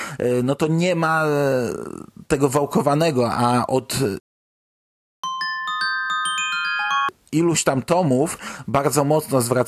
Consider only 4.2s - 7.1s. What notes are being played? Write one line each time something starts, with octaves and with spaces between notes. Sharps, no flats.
C6
A6
D#6
G6
D#6
G7
D#7
F6
G#6
G#5
C#6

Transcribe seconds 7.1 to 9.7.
iluś tam tomów bardzo mocno